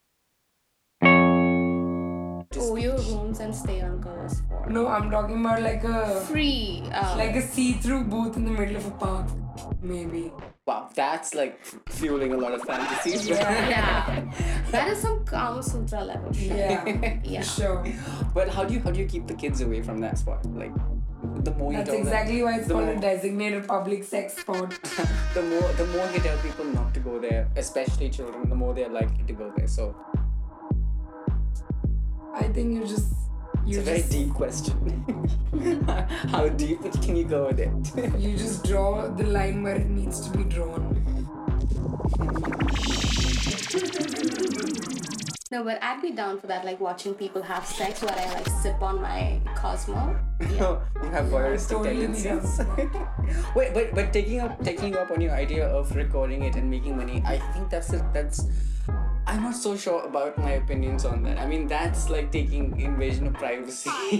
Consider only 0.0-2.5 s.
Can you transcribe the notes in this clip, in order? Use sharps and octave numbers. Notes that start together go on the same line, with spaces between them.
F2 C#5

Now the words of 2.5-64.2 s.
nudist Oyo rooms and stay on colors for? No, I'm talking about like a Free. Uh, like a see-through booth in the middle of a park, maybe. Wow, that's like fueling a lot of fantasies. Yeah. yeah, that is some Kama Sutra level shit. Yeah, Yeah. sure. but how do you how do you keep the kids away from that spot? Like, the more you That's tell them- exactly why it's called more, a designated public sex spot. the more the more you tell people not to go there, especially children, the more they're likely to go there. So I think you just you it's a very just deep question. how deep can you go with it? you just draw the line where it needs to be drawn. No, but I'd be down for that, like watching people have sex while I like sip on my Cosmo. Yeah. you have voyeuristic totally be down tendencies. Wait, but but taking up taking you up on your idea of recording it and making money, I think that's a, that's. I'm not so sure about my opinions on that. I mean, that's like taking invasion of privacy